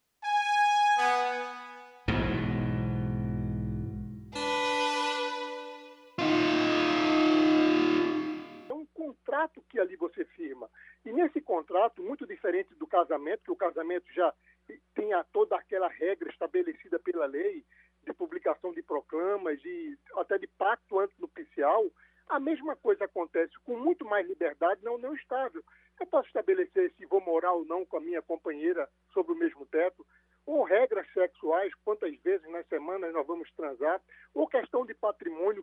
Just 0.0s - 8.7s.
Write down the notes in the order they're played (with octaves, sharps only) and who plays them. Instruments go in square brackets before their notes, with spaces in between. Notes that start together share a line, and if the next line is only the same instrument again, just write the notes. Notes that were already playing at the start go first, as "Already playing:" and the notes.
[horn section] G#5
B3
[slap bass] B1 G#2 B2 E3
[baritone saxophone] D4 [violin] B4
[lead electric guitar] D#4 F4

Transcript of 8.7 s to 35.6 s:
é um contrato que ali você firma. E nesse contrato, muito diferente do casamento, que o casamento já tem a, toda aquela regra estabelecida pela lei, de publicação de proclamas, de, até de pacto antinupcial, a mesma coisa acontece com muito mais liberdade na união estável. Eu posso estabelecer se vou morar ou não com a minha companheira sobre o mesmo teto, ou regras sexuais, quantas vezes nas semanas nós vamos transar, ou questão de patrimônio